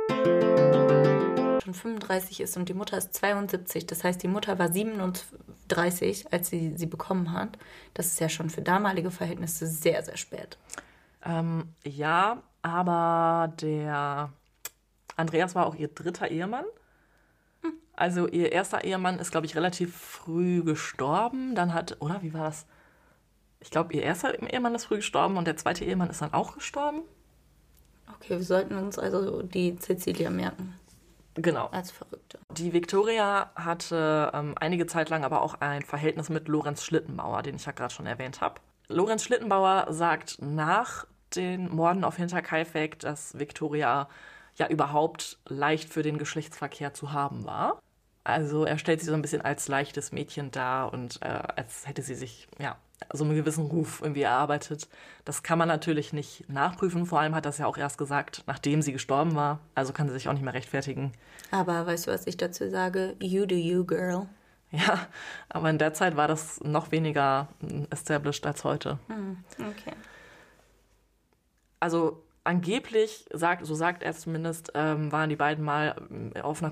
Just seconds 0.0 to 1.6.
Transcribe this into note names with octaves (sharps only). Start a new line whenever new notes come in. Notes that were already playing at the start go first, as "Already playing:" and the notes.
Already playing: A4
A3 C4 C5
F3
A3 C4
D3 A4
G3 C4
D3 G4
G3 C4 A4
F3
A3 C4